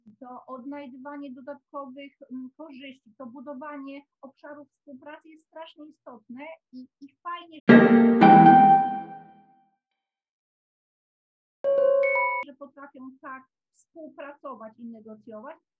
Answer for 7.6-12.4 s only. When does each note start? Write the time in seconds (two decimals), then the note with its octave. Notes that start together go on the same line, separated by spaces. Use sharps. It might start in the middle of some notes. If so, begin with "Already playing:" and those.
7.69 A#3 G4 A4 D#5
8.21 E2 E3 G#3 C4 G5
8.46 G5
11.64 C#5
11.78 C5
12.03 C#7
12.15 B5